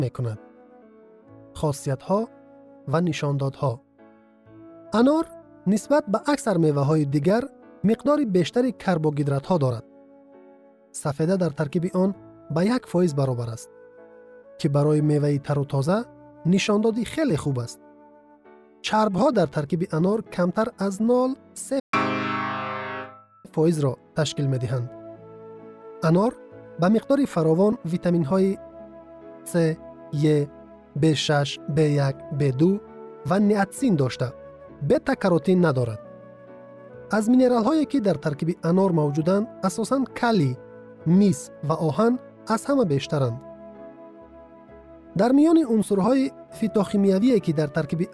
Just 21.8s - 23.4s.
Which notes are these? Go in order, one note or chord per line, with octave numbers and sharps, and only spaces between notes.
G#2 C3 C#6 E6 D7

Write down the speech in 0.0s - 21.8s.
می کند. خاصیت ها و نشاندادها انار نسبت به اکثر میوه های دیگر مقدار بیشتری کربوهیدرات ها دارد. سفیده در ترکیب آن به یک فایز برابر است که برای میوه تر و تازه نشاندادی خیلی خوب است. چرب ها در ترکیب انار کمتر از نال سه